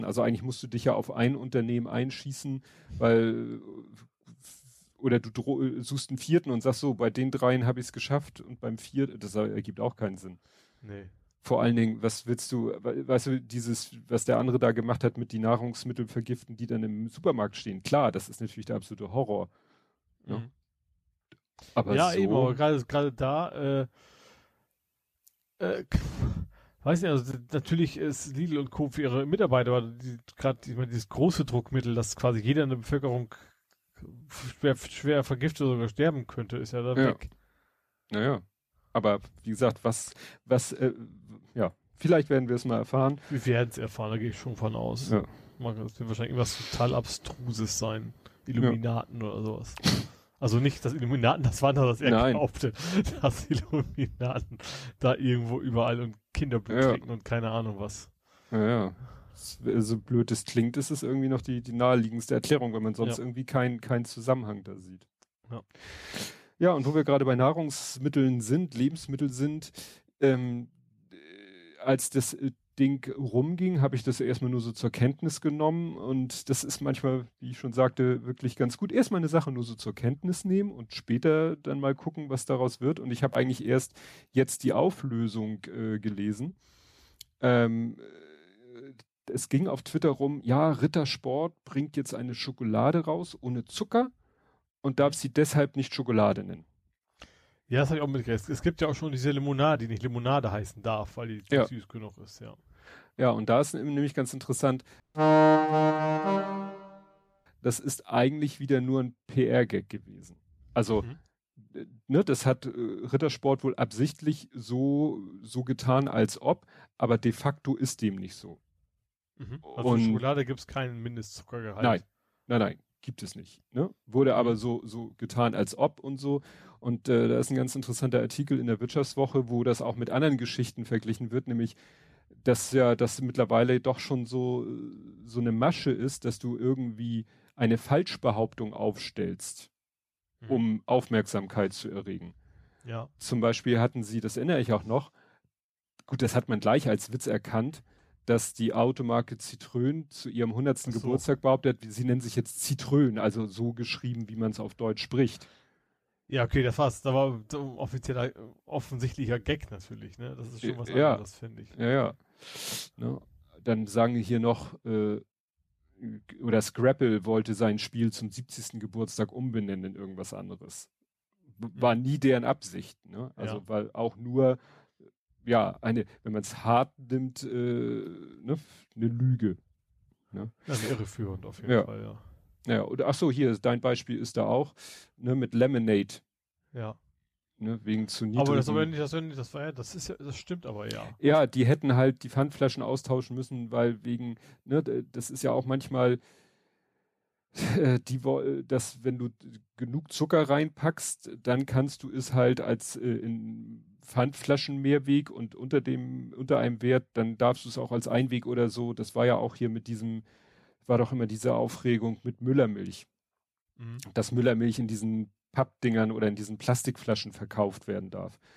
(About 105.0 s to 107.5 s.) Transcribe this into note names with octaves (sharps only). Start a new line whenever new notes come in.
D#3
D#3
D#3
G3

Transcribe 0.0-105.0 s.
Also eigentlich musst du dich ja auf ein Unternehmen einschießen, weil oder du suchst einen vierten und sagst so, bei den dreien habe ich es geschafft und beim vierten, das ergibt auch keinen Sinn. Nee. Vor allen Dingen, was willst du, weißt du, dieses, was der andere da gemacht hat mit die Nahrungsmittel vergiften, die dann im Supermarkt stehen. Klar, das ist natürlich der absolute Horror. Ja, mhm. aber ja so, eben, aber gerade gerade da, äh, äh, weiß nicht, also natürlich ist Lidl und Co. für ihre Mitarbeiter, aber die, gerade ich meine, dieses große Druckmittel, das quasi jeder in der Bevölkerung schwer, schwer vergiftet oder sterben könnte, ist ja dann ja. weg. Naja. Aber wie gesagt, was, was, äh, ja, vielleicht werden wir es mal erfahren. Wir werden es erfahren, da gehe ich schon von aus. Ja. Das wird wahrscheinlich irgendwas total Abstruses sein. Illuminaten ja. oder sowas. Also nicht das Illuminaten, das war das, was er Nein. glaubte, dass Illuminaten da irgendwo überall und Kinderblut ja. trinken und keine Ahnung was. Ja, ja so blöd es klingt, ist es irgendwie noch die, die naheliegendste Erklärung, wenn man sonst ja. irgendwie keinen keinen Zusammenhang da sieht. Ja. ja, und wo wir gerade bei Nahrungsmitteln sind, Lebensmittel sind, ähm, äh, als das äh, Ding rumging, habe ich das erstmal nur so zur Kenntnis genommen und das ist manchmal, wie ich schon sagte, wirklich ganz gut. Erstmal eine Sache nur so zur Kenntnis nehmen und später dann mal gucken, was daraus wird. Und ich habe eigentlich erst jetzt die Auflösung äh, gelesen. Ähm, es ging auf Twitter rum, ja, Rittersport bringt jetzt eine Schokolade raus ohne Zucker und darf sie deshalb nicht Schokolade nennen. Ja, das habe ich auch mitgekriegt. Es gibt ja auch schon diese Limonade, die nicht Limonade heißen darf, weil die ja. süß genug ist, ja. Ja, und da ist nämlich ganz interessant,